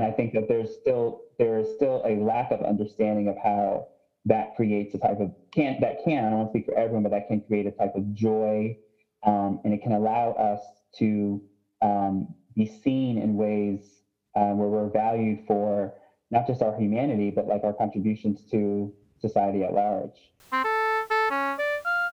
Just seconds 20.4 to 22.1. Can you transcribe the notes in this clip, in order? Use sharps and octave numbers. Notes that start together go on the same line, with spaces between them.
C4
A4
A4
C#4
D5
F5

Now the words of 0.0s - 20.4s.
And I think that there's still there is still a lack of understanding of how that creates a type of can that can I don't want to speak for everyone, but that can create a type of joy, um, and it can allow us to um, be seen in ways uh, where we're valued for not just our humanity, but like our contributions to society at large.